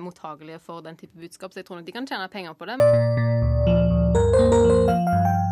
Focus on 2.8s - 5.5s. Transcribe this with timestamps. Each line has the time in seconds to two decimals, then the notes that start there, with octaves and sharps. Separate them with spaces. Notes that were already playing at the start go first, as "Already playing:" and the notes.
Already playing: A#2 D5
2.93 A#2
3.17 A#2
3.42 D2
3.67 F3
3.90 D2
4.15 G2 A#4
4.33 C5
4.39 A#3
4.52 A#4
4.64 F3
4.70 C5
4.88 F3 F5
5.07 F5
5.13 G2
5.25 G5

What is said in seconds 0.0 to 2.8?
mottagelige for den type budskap. Så jeg tror nok de kan tjene penger på det.